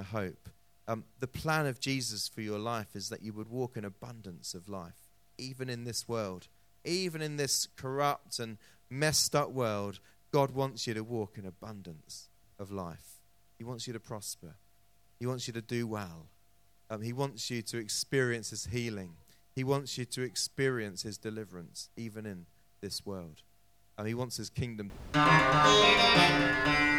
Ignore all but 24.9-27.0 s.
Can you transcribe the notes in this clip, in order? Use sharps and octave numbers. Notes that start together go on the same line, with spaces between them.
D3
C3 D#3
C3
D3
G#3 C4
G3 A#3
G3 A#3
D3 F3
D3
C3
C3
D3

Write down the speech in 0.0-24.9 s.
hope. Um, the plan of Jesus for your life is that you would walk in abundance of life, even in this world, even in this corrupt and messed up world. God wants you to walk in abundance of life. He wants you to prosper. He wants you to do well. Um, he wants you to experience His healing. He wants you to experience His deliverance, even in this world. Um, he wants His kingdom